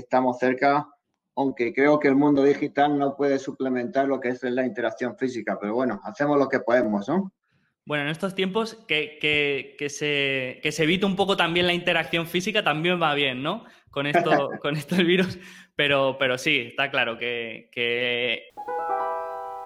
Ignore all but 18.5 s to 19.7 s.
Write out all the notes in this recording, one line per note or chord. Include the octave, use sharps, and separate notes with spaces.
G#5
B4
E5
G4
B5